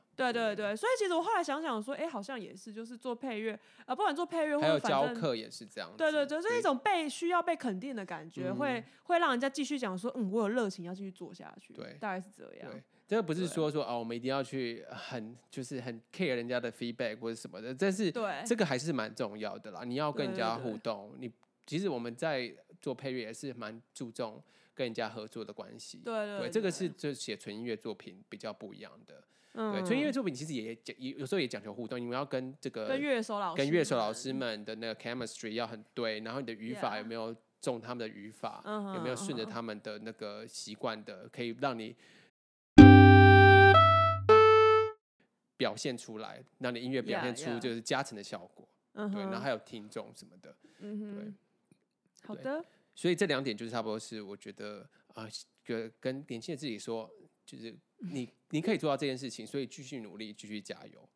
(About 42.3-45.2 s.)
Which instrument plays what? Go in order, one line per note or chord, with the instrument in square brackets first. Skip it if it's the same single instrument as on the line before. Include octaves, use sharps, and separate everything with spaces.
[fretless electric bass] G2 C4 D4 [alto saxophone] G4
[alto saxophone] E5
A4